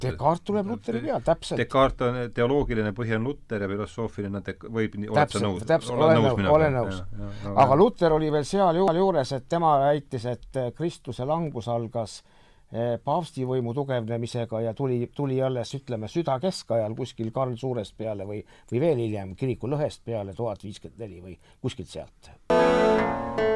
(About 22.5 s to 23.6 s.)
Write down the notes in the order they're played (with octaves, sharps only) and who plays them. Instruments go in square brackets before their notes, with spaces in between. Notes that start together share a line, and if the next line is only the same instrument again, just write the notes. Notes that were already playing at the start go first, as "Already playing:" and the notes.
Already playing: [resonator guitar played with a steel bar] F3 [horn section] A3 B3
[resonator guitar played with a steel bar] C#4
A#2
A3